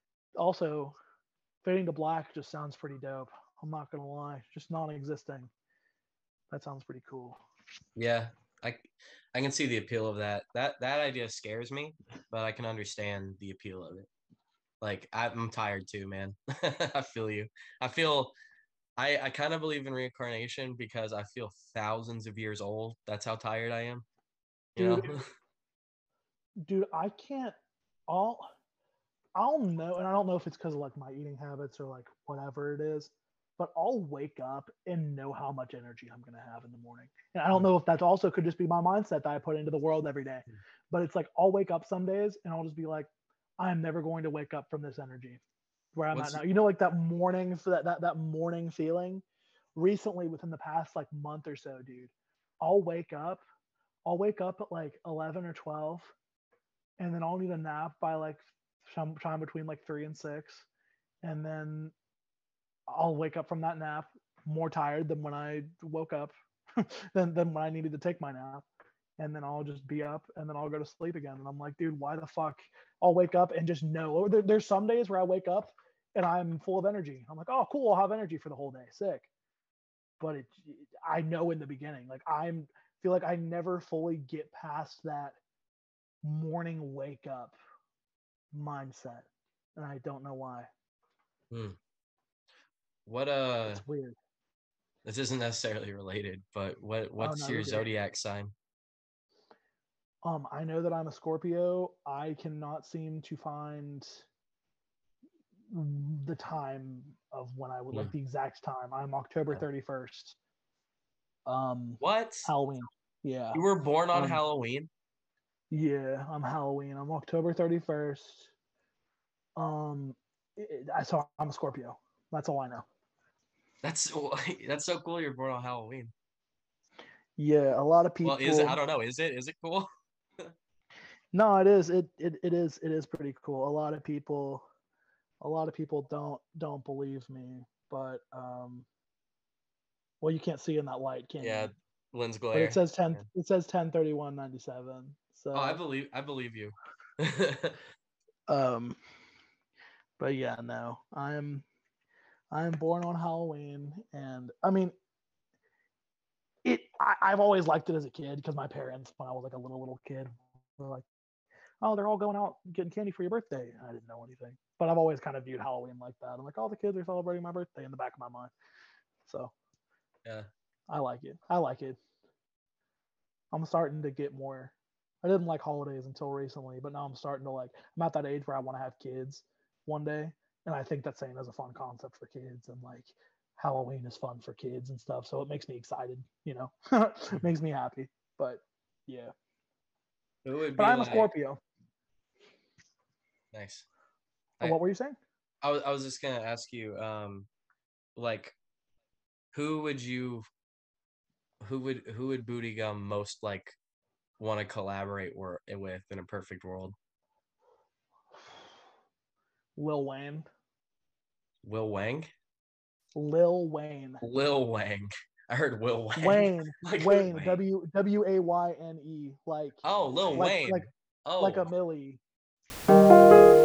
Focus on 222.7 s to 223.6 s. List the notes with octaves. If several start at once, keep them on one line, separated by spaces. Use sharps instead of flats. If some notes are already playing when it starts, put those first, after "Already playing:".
D#3 G3
F4
G#4